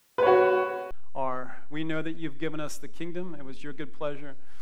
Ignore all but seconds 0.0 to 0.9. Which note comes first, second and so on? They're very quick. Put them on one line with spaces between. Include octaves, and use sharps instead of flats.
B4 C#5 F#4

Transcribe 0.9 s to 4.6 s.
are. We know that you've given us the kingdom. It was your good pleasure.